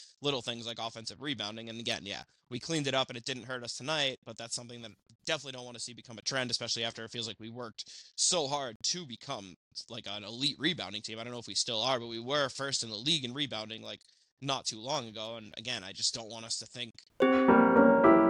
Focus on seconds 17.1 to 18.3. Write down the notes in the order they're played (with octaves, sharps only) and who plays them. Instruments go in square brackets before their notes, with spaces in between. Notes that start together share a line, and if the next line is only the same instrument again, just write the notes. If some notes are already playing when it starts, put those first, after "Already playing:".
[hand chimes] C4 G4 C5
[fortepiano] G3 A#3
A#3 C#4
E4 G4